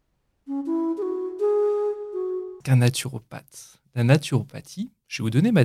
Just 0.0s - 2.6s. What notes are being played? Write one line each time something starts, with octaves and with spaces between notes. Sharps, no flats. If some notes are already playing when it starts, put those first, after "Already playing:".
C#4
E4
G#4
F#4
G#4
F#4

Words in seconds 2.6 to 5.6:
qu'un naturopathe? La naturopathie, je vais vous donner ma